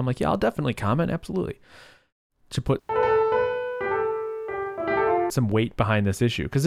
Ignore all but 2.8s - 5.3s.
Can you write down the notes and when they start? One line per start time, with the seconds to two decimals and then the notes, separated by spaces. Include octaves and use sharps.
2.89 A4
2.96 B4
3.03 A4
3.32 B4
3.81 G4
3.91 A4
4.48 G4
4.78 E4
4.88 G4
4.97 A4
5.07 F4